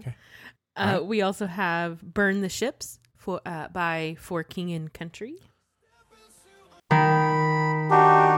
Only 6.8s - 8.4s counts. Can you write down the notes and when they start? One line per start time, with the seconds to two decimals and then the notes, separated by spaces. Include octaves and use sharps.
6.91 D#3 B5
7.91 D4 D#4 F#4 G4